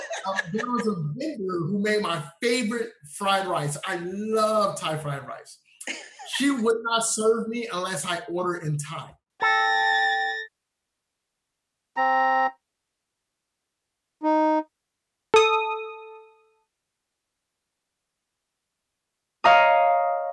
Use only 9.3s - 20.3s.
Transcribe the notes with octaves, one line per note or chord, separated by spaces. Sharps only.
A4 G5 A6 A#6
C4 A#5
D#4
A4 D#6
C#5 D#5 F5 A#5 D#6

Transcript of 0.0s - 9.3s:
um, there was a vendor who made my favorite fried rice. I love Thai fried rice. she would not serve me unless I order in Thai.